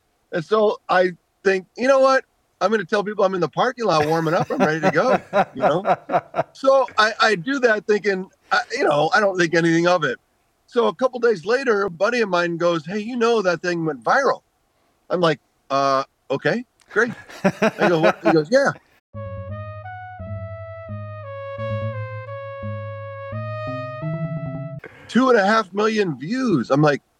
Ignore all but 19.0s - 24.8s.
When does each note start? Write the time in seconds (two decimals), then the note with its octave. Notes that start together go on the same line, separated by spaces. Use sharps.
19.14 G#2 C#5
19.26 F#2
19.37 F#2
19.49 G#2 D#5
19.84 F#5
20.19 F#2 E5
20.27 G#2
20.36 F#2
20.88 G#2 D#5
21.24 C#5
21.58 A2 C#5
21.70 G#2
21.82 A2
21.93 C5
22.27 C#5
22.63 G#2
23.32 A2 D#5
23.67 C3
24.02 D#3 E5
24.14 E3
24.25 C#3
24.37 C#3
24.46 C3
24.55 C#3